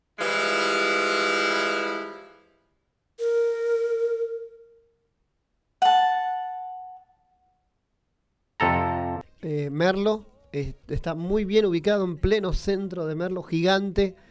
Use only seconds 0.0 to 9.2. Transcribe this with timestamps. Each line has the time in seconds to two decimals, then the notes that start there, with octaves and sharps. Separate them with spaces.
0.19 E3 F3 G3 G#3 E4
3.20 A#4
5.82 F#5 A5
8.60 F2 C3 A4 A#5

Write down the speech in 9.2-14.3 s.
eh, Merlo. eh, está muy bien ubicado en pleno centro de Merlo, gigante.